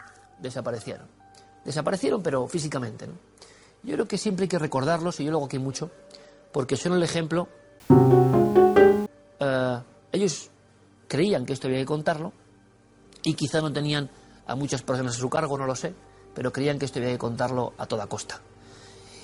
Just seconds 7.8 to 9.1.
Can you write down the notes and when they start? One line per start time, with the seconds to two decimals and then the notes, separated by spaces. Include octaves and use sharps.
7.90 C3 F#4
8.11 F#4
8.33 G#3 F4
8.55 F#4
8.76 G#3 G4